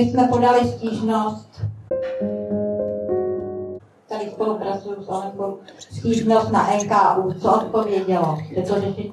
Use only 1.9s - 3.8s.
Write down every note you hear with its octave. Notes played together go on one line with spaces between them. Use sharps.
C5
G#3
G#3
C5
F#4
F#4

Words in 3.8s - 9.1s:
tady spolupracuju s Alenkou, stížnost na NKU, co odpovědělo, že to řešit